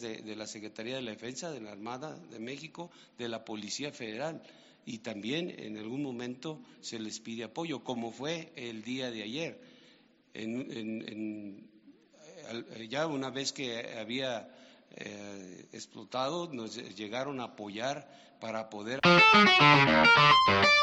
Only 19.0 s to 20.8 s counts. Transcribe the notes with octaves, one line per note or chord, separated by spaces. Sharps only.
F3
A4
G#3
F#4
D3
C#3
D#2
A#4
D3
C6
G2
D5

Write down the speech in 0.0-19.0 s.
de, la Secretaría de la Defensa, de la Armada de México, de la Policía Federal, y también en algún momento se les pide apoyo, como fue el día de ayer. ya una vez que había eh, explotado, nos llegaron a apoyar para poder